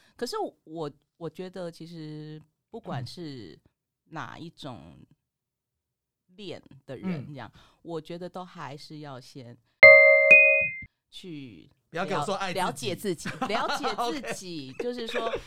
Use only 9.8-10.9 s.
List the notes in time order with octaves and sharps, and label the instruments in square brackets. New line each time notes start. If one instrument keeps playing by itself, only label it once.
[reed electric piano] C#5 D#5 [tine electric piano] C7
[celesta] D#7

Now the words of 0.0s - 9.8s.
可是我我觉得，其实不管 是哪一种恋的人，嗯。这样、我觉得都还是要先